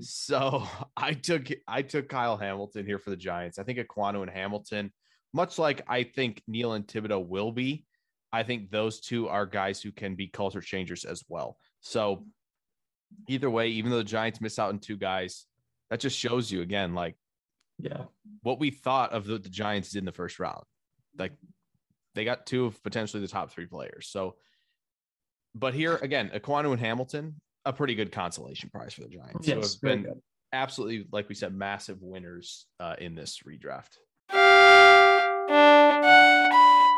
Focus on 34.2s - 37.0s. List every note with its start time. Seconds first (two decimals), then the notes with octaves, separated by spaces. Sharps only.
34.33 G4 F5
35.50 D4
36.04 F#5
36.53 B5